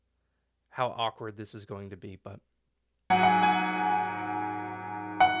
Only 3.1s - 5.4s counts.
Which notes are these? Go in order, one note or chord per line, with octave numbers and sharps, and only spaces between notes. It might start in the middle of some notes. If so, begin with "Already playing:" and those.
Already playing: G#2 F#3 F#5 G#5
F#5
G#5
F#5